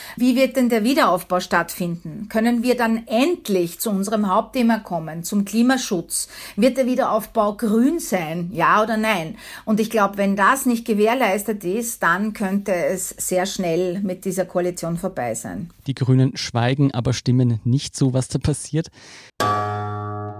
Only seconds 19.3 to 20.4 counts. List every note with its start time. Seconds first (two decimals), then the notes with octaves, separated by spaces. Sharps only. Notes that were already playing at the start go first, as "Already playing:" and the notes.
19.40 G#2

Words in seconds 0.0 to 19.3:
wie wird denn der Wiederaufbau stattfinden? Können wir dann endlich zu unserem Hauptthema kommen, zum Klimaschutz? Wird der Wiederaufbau grün sein? Ja oder nein. Und ich glaube, wenn das nicht gewährleistet ist, dann könnte es sehr schnell mit dieser Koalition vorbei sein. Die Grünen schweigen, aber stimmen nicht zu, was da passiert.